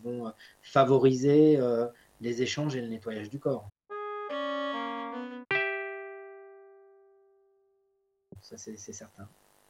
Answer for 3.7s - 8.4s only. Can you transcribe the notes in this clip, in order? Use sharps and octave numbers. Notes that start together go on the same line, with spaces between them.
G#4
C#4 D5
A#3
B3
G4 E5